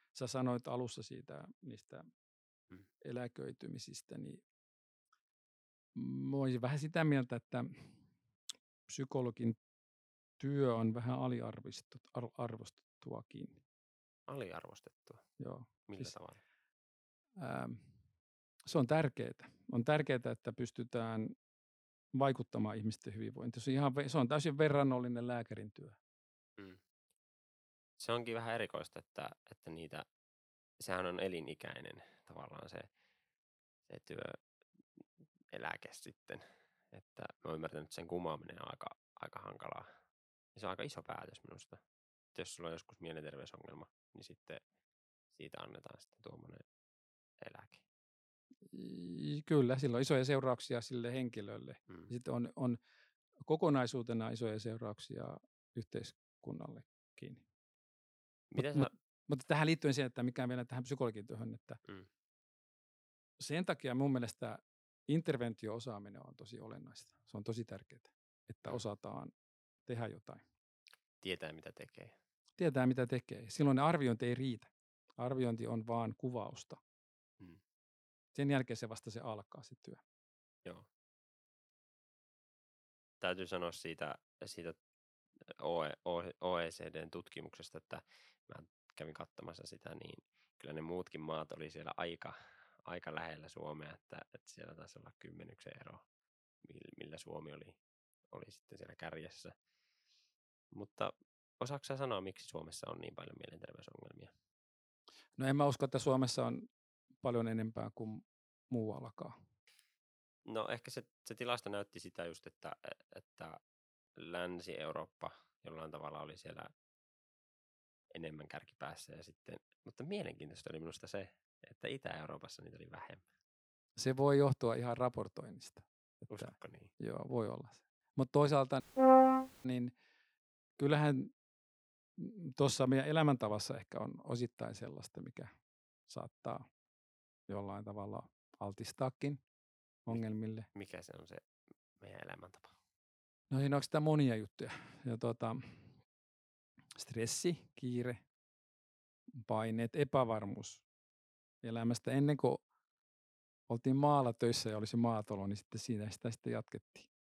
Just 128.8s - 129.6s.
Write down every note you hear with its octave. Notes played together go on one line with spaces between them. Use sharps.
C4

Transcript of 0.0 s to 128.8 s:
sä sanoit alussa siitä, niistä Mm. eläköitymisistä, niin mä olisin vähän sitä mieltä, että psykologin työ on vähän aliarvostettu, ar- arvostettuakin. Aliarvostettua. Joo. Millä Siis- tavalla? Ää, se on tärkeää. On tärkeää, että pystytään vaikuttamaan ihmisten hyvinvointiin. Se on, ihan, se on täysin verrannollinen lääkärin työ. Mm. Se onkin vähän erikoista, että, että niitä, sehän on elinikäinen tavallaan se, se työeläke sitten. Että mä oon ymmärtänyt, että sen kumoaminen on aika, aika hankalaa. Ja se on aika iso päätös minusta. Että jos sulla on joskus mielenterveysongelma, niin sitten siitä annetaan sitten tuommoinen eläke. Kyllä, sillä on isoja seurauksia sille henkilölle. Mm. Sitten on, on kokonaisuutena isoja seurauksia yhteiskunnallekin. Miten mut- sä, Mutta tähän liittyen siihen, että mikä vielä tähän psykologian työhön, että Mm. sen takia mun mielestä interventio-osaaminen on tosi olennaista. Se on tosi tärkeää, että Mm. osataan tehdä jotain. tietää mitä tekee? Tietää, mitä tekee. Silloin ne arviointi ei riitä. Arviointi on vaan kuvausta. Sen jälkeen se vasta se alkaa se työ. Joo. Täytyy sanoa siitä, siitä OE, O- OECDn tutkimuksesta, että mä kävin katsomassa sitä, niin kyllä ne muutkin maat oli siellä aika, aika lähellä Suomea, että, että siellä taisi olla kymmenyksen ero, mil- millä Suomi oli, oli sitten siellä kärjessä. Mutta osaatko sä sanoa, miksi Suomessa on niin paljon mielenterveysongelmia? No en mä usko, että Suomessa on paljon enempää kuin muuallakaan. No ehkä se, se tilasto näytti sitä just, että, että Länsi-Eurooppa jollain tavalla oli siellä enemmän kärkipäässä ja sitten, mutta mielenkiintoista oli minusta se, että Itä-Euroopassa niitä oli vähemmän. Se voi johtua ihan raportoinnista. Että, Uskotko niin? joo, voi olla se. Mutta toisaalta